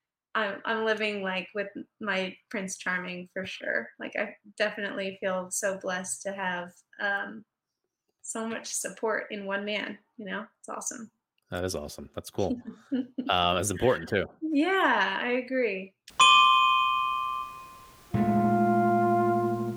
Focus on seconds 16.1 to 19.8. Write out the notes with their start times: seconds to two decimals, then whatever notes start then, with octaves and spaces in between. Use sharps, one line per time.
16.20 C6 D6 D#7 G7
18.14 A#2 G#3 A3 F4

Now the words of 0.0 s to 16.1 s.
I'm I'm living like with my Prince Charming for sure. Like I definitely feel so blessed to have um, so much support in one man. You know, it's awesome. That is awesome. That's cool. um, it's important too. Yeah, I agree.